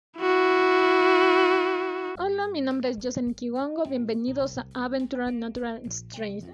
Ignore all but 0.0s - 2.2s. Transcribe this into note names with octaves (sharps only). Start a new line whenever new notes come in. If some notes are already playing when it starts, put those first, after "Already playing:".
E4 F#4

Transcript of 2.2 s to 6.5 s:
Hola, mi nombre es Jocelyn Kiwango. Bienvenidos a Aventura Natural Strange.